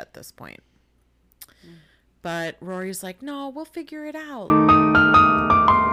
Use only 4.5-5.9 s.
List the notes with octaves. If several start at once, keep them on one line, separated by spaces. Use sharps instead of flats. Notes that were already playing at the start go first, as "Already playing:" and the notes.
Already playing: D#3 A3 D#4 D6
D#6
F6
D#6
D6
C6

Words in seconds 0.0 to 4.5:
at this point. But Rory's like, no, we'll figure it out.